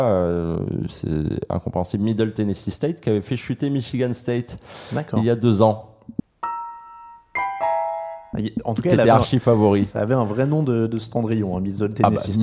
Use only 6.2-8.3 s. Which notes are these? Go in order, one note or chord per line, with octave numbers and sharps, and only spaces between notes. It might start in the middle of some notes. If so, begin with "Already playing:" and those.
A#5 E6
G5 B5 C7
E5 G#5 A#5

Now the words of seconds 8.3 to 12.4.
En tout cas, était archi favori. ça avait un vrai nom de, de Cendrillon, hein, Middle Ah bah, Tennessee State.